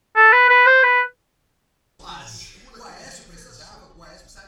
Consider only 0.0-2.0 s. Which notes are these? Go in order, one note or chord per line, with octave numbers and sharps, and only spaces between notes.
A4
B4
B4
C5
B4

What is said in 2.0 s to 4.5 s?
Quase. o Aécio precisava, o Aécio precisava